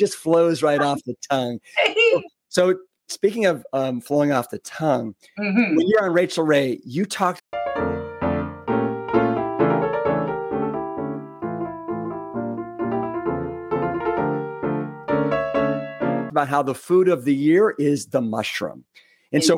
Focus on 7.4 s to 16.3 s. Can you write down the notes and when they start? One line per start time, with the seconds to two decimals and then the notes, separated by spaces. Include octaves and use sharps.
7.53 D5 F5
7.66 C#5
7.75 F2 D3 A3 D4 A#4 D5
8.22 F2 D3 A3 D4
8.68 A#2 A3 C#4 G4 A#4
9.08 A#4
9.13 A#2 A3 C#4 F4 A4
9.37 E4 G4
9.59 C#3 E3 A3 D4 F4 A4
9.70 G4 A#4
9.82 A4 C#5
9.93 A#4 D5
10.05 C#3 E3 A3 D4 A4 C#5
10.28 G4 A#4
10.51 D3 A3 C#4 G4
10.62 A4
10.73 E4 G4
10.97 D3 A3 C#4
11.42 A2 E3 A3 F4
11.61 F4
11.65 E4
11.88 A2 E3 A3 F4
12.05 F4
12.10 E4 G4
12.34 A#2 G3 A#3 D4 F4
12.57 F4
12.79 A#2 G3 A#3 D4 F4
12.91 E4 G4
13.03 E4
13.14 F4
13.26 E2 C#3 F3 F4 A4
13.71 E2 C#3 F3 F4 A4
13.82 F4
13.94 F4
14.00 A#4
14.05 F4 A4
14.17 D3 F3 A3 G4 A#4
14.63 D3 F3 A3
15.08 D3 A3 C#4 A#4 D5
15.31 C#5 E5
15.54 D3 A3 C#4 C#5 E5
16.00 C#3 F3 A#3 D4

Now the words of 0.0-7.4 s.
just flows right off the tongue. so, speaking of um, flowing off the tongue, mm-hmm. when you're on Rachael Ray, you talked